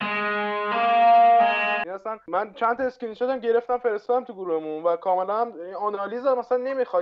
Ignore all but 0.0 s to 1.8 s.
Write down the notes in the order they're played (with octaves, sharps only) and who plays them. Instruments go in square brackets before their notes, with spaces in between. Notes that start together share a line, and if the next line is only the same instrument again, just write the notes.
[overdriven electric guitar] G#3
A#3
G#3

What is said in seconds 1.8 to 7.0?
این اصلا من چند تا اسکرین شات هم گرفتم فرستادم تو گروهمون و کاملا آنالیز مثلا نمی‌خواد.